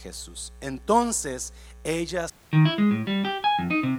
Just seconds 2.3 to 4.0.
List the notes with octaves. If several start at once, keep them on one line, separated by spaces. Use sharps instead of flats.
D#3
E4
G#3
A2
G3
G4
G#5
F2
D#4
C3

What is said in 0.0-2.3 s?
Jesús. Entonces, ellas